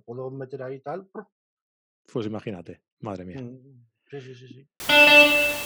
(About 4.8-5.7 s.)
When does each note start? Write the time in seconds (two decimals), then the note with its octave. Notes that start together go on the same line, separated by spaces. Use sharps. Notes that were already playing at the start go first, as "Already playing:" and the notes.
4.89 D4
5.07 D4